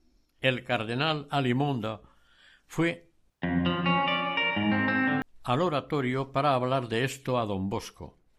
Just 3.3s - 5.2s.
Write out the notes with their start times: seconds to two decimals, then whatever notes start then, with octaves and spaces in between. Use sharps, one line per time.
3.43 F2
3.66 F3
3.86 C#4
4.08 D5
4.37 A#4
4.56 G#2
4.72 C4
4.88 C4
5.08 D3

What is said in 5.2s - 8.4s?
al oratorio para hablar de esto a don Bosco,